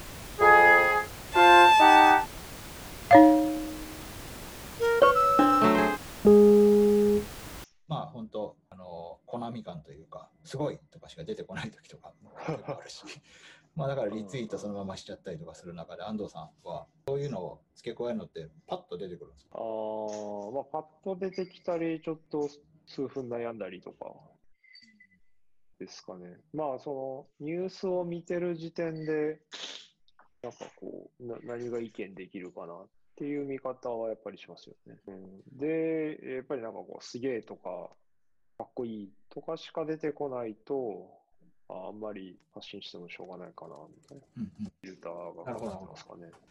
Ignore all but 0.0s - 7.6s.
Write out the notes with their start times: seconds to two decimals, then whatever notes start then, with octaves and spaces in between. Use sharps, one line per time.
0.40 F2 G#4
1.35 F4 C5 A5
1.79 D#4 G4 F#5
3.11 D#4 C#5 F5
4.80 A#4
5.02 B4 C#5 C#6
5.15 E6
5.39 C4 D4
5.62 F#3 A3
5.75 G#4 C5
6.25 G#3 G#4